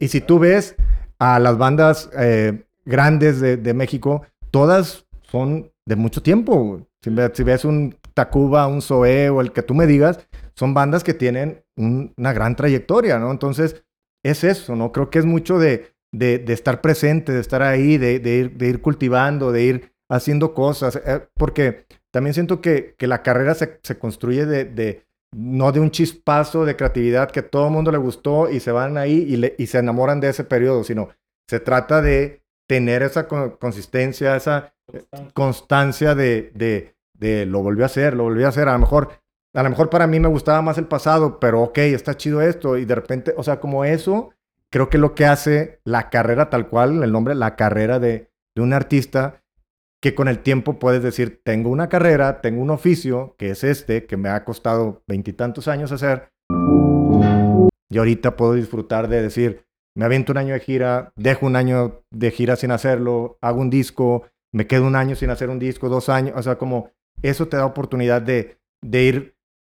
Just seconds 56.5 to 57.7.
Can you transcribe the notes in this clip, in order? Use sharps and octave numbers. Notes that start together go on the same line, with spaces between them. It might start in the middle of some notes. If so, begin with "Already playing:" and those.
Already playing: F2 D6
D3 F3
G#2
F#3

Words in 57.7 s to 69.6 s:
y ahorita puedo disfrutar de decir, me aviento un año de gira, dejo un año de gira sin hacerlo, hago un disco, me quedo un año sin hacer un disco, dos años, o sea, como eso te da oportunidad de, de ir